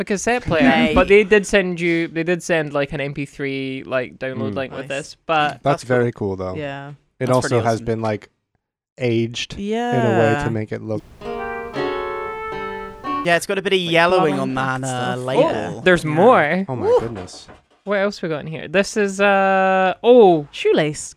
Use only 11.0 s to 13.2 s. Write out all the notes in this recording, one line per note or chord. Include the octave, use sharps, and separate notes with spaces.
G#3 A#3
G4
G#3 C#4 F#4 A4
G3
C4 D4 F#4